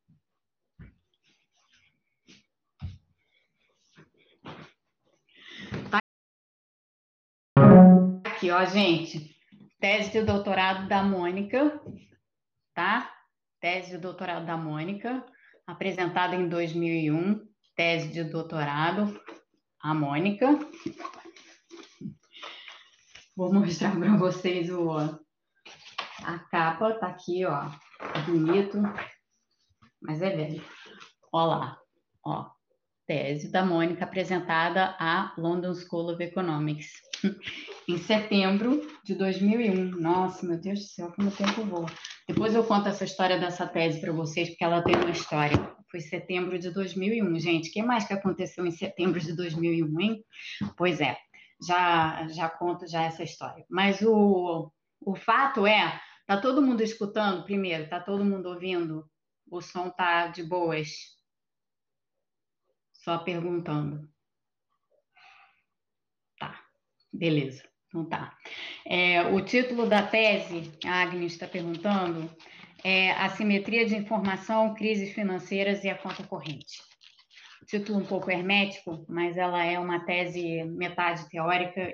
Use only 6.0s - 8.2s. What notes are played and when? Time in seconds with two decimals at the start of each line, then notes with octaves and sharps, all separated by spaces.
7.57 C#3
7.64 G#3
7.71 F#3